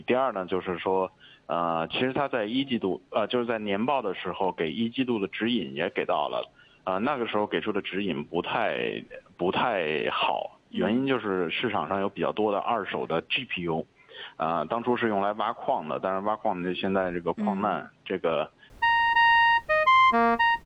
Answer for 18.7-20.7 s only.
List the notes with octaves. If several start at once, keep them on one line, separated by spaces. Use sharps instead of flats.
A#5
A#5
D#5
C6
A#3
A#5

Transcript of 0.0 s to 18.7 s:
第二呢，就是说，呃，其实他在一季度呃就是在年报的时候给一季度的指引也给到了，呃那个时候给出的指引不太 不太好，原因就是市场上有比较多的二手的 GPU。啊，当初是用来挖矿的，但是挖矿的现在这个矿难，这个